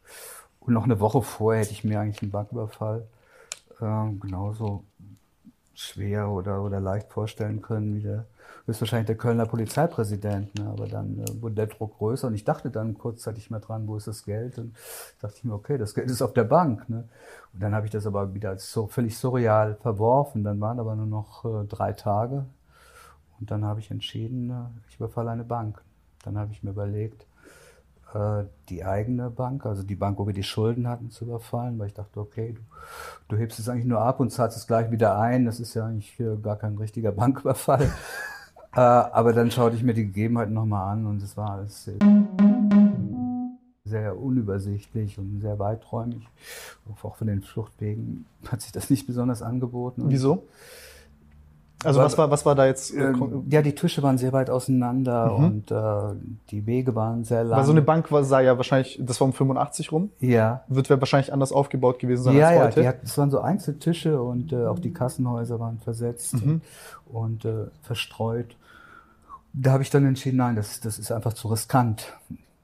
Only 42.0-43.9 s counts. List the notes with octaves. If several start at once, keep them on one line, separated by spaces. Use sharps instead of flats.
G#3
F#3
G#3
B3
G#3
G#3
F#3
B2
G#2
B3